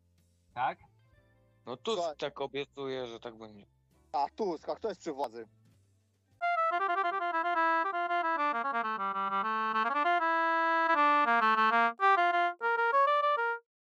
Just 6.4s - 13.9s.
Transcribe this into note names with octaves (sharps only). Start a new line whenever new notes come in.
F5
E5
F4
G4
F4
G4
F4
G4
F4
E4
F4
E4
G4
F4
F4
E4
D4
A#3
C#4
A#3
A3
G3
G3
G3
A3
A3
A#3
C#4
D4
F4
E4
E4
D4
A#3
A3
A3
A#3
G4
F4
F4
A#4
A#4
C#5
D5
D5
A#4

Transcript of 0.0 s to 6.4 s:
Tak? No Tusk Słuchaj. tak obiecuje, że tak będzie. A Tusk, a kto jest przy władzy?